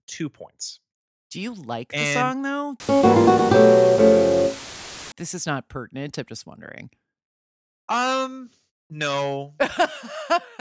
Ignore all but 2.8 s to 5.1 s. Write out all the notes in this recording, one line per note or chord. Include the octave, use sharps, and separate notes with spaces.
C#4
G#2 E3 G3 A#3 F#4
F4
F#4
F#4
B2 F#3 A3 G4
F#2 C#3 F3 A3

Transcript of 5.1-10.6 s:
This is not pertinent. I'm just wondering. um no